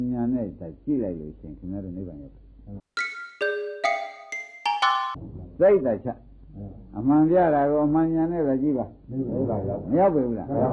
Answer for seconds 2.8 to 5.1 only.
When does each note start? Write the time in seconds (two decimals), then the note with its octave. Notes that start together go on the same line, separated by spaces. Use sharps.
2.97 F6 B6 C#7
3.41 G#4 D5 G6
3.84 E5 F5 G5 D#6 C7 C#7
4.32 C7
4.66 G#5 A#5 F7 G7
4.82 G5 C6 D6 E6 F#6 A6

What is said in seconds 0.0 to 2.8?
ညာနဲ့ကြည့်လိုက်လို့ရှင်ခင်ဗျားတို့နိဗ္ဗာန်ရောက်